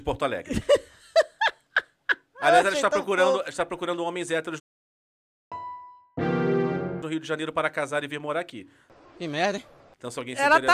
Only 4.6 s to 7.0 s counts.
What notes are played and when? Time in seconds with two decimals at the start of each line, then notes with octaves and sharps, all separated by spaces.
5.52 B5
6.17 C#2 D#3 F3 A#3 B3 G4
6.70 F#2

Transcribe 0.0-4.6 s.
Porto Alegre. Aliás, ela está procurando, está procurando homens héteros